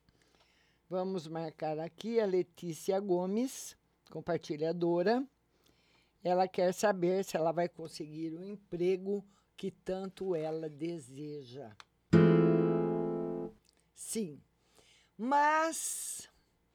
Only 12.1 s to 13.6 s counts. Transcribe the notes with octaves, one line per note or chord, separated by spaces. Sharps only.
E3 G#3 A3 C4 E4 F4